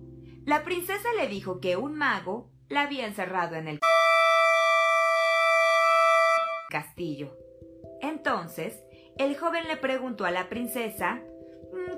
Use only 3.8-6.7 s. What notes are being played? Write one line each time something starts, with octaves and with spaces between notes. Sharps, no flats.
E5 D6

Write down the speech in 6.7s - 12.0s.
castillo. Entonces, el joven le preguntó a la princesa mm,